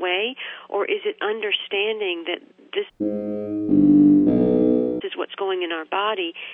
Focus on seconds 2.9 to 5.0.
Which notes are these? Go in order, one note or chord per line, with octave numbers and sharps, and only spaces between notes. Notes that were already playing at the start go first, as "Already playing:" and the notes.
G#2
G1
B1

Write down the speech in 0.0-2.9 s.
way, or is it understanding that this